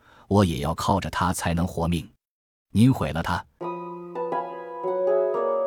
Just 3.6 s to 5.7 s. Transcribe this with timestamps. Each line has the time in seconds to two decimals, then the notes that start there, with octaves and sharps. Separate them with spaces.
3.61 F3 B5 D#6
4.15 B4 A5
4.32 F5 G#5 B5
4.83 F#3 F#5
5.07 G#4 E5
5.34 A#3 C#5 D5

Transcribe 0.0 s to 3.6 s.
我也要靠着它才能活命。您毁了它，